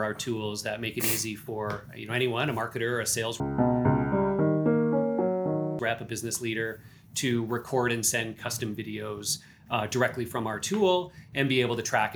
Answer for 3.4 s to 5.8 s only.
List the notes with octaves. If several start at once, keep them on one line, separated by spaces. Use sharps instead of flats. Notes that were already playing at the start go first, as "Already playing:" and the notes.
Already playing: C#2
B2
C#2
G3
D#3
A#3
C#4
F#3
D#3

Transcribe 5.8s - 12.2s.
rep, a business leader, to record and send custom videos uh, directly from our tool and be able to track